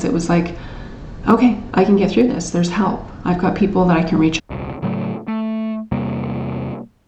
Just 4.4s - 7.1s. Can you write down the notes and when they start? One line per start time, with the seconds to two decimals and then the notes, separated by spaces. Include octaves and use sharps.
4.50 D#1 C2
4.82 A2 C#3 F#3 A3
5.28 A3
5.92 E2 C3 G3 A#3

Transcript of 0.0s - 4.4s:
it was like okay i can get through this there's help I've got people that I can reach